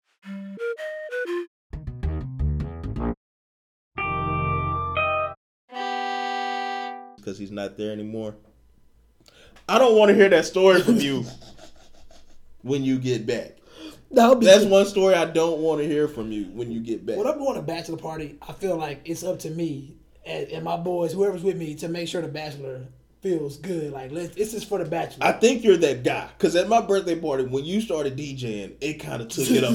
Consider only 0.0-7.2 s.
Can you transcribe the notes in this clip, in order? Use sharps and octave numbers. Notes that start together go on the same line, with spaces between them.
G3
A#4
D#5
B4
F4
D#3
B2
D#2
C3
D2
E2
G#1
A#1
F1 D#3 A3 G4 D6
C4 G4 D#5 E5
B3 G4